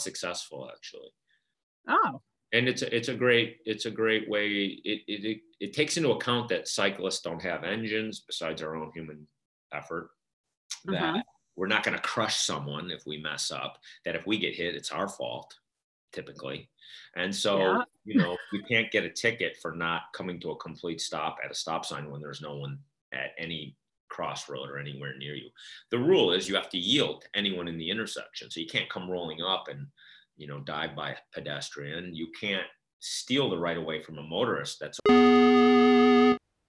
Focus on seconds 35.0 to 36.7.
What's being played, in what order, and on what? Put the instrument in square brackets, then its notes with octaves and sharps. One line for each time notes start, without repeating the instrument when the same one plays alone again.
[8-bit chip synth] B3 G#4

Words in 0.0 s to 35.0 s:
successful actually. Oh. And it's a, it's a great it's a great way. It, it it it takes into account that cyclists don't have engines besides our own human effort. That uh-huh. we're not going to crush someone if we mess up. That if we get hit, it's our fault typically. And so, yeah. you know, you can't get a ticket for not coming to a complete stop at a stop sign when there's no one at any crossroad or anywhere near you. The rule is you have to yield to anyone in the intersection. So you can't come rolling up and, you know, dive by a pedestrian. You can't steal the right of way from a motorist that's